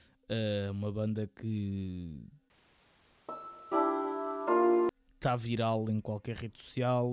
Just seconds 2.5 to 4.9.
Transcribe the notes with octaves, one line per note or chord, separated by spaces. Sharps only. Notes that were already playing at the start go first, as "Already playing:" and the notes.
E6
D4 E4 G4
A#3 D4 F4 F5